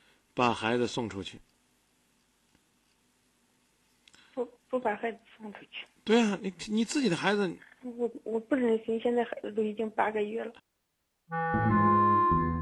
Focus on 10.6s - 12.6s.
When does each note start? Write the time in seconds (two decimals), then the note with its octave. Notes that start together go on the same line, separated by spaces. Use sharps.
11.30 E3
11.54 A2
11.70 G#2 F4
12.31 E2